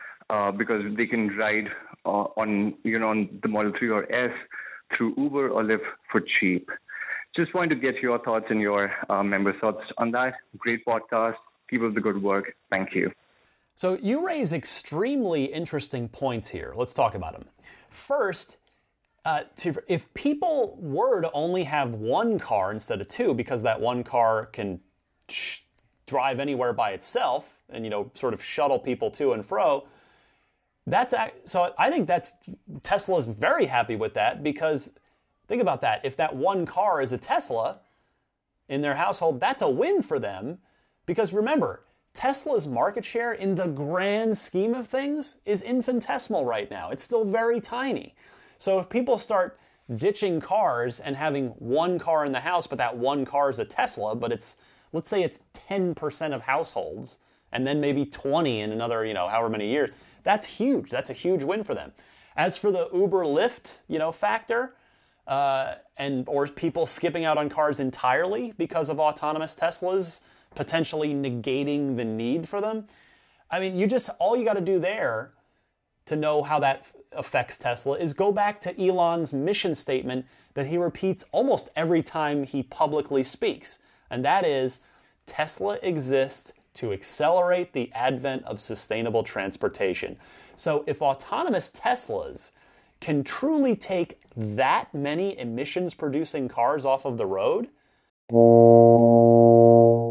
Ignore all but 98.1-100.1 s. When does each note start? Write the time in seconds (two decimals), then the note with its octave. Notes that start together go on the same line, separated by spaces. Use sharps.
98.32 A#2
98.99 A#2